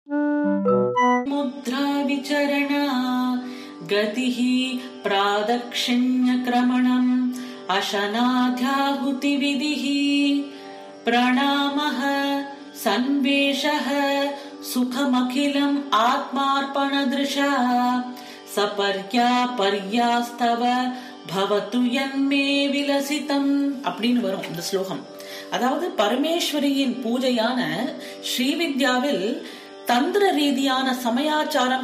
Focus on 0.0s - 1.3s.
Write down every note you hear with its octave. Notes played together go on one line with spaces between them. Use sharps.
D4
G3
B2 B4 E6
B3 B5 B6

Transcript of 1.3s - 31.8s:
முத்ரா விசரணா கதிஹி பிராதக்ஷிண்ய கிரமணம் அசனாத்யாகுதி விதிஹி பிரணாமஹ சன்வேஷः சுகமகிலம் ஆத்மார்ப்பணதிருஷா சபர்யா பர்யாஸ்தவ பவத்து என்மே விலசிதம் அப்படின்னு வரும் இந்த ஸ்லோகம் அதாவது பரமேஸ்வரியின் பூஜையான ஸ்ரீவித்யாவில் தந்திர ரீதியான சமயாச்சாரம்